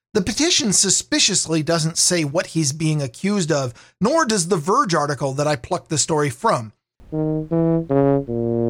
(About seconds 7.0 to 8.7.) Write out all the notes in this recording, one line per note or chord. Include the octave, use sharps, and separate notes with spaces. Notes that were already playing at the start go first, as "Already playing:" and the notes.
D#3
E3
C#3
A#2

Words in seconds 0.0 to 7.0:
The petition suspiciously doesn't say what he's being accused of, nor does the Verge article that I plucked the story from.